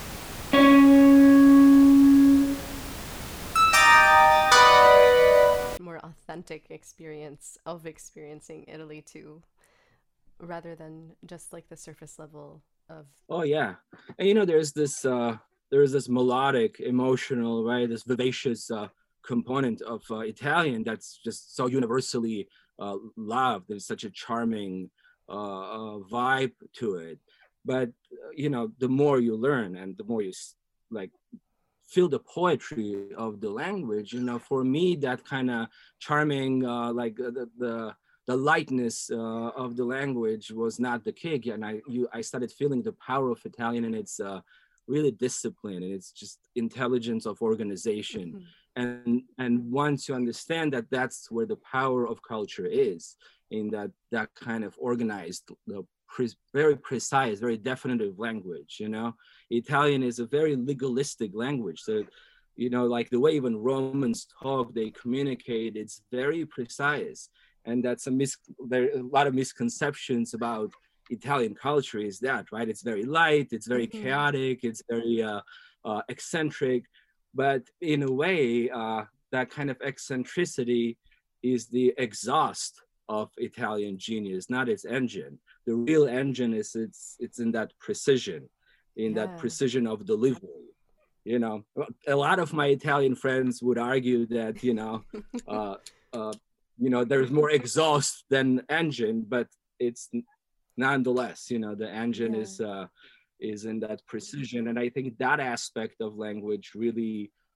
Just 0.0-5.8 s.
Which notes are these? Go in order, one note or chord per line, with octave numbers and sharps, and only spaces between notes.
C#4 C#5
E6
D#5 G5 A#5 D6 D#6 A6
B4 D5 D#5 F#5 B5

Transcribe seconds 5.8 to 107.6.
more authentic experience of experiencing Italy too rather than just like the surface level of oh yeah. And you know there's this uh there's this melodic emotional right this vivacious uh component of uh, italian that's just so universally uh, loved. There's such a charming uh, uh vibe to it. But uh, you know the more you learn and the more you like feel the poetry of the language you know for me that kind of charming uh, like uh, the, the the lightness uh, of the language was not the kick and i you i started feeling the power of italian and its uh, really discipline and it's just intelligence of organization. Mm-hmm. and and once you understand that that's where the power of culture is in that that kind of organized the pre- very precise very definitive language you know? Italian is a very legalistic language so you know like the way even romans talk they communicate it's very precise and that's a mis there a lot of misconceptions about Italian culture is that right it's very light it's very mm-hmm. chaotic it's very uh, uh, eccentric but in a way uh, that kind of eccentricity is the exhaust of Italian genius not its engine the real engine is it's it's in that precision in yeah. that precision of delivery you know a lot of my Italian friends would argue that you know uh, uh, you know there's more exhaust than engine but it's nonetheless you know the engine yeah. is uh is in that precision. And i think that aspect of language really